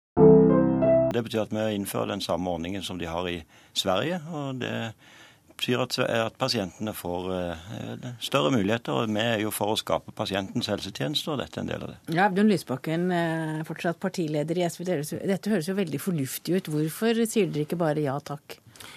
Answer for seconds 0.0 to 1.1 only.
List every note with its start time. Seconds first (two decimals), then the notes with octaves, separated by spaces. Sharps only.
0.17 C2 C3 E3 A4
0.49 C5
0.82 E5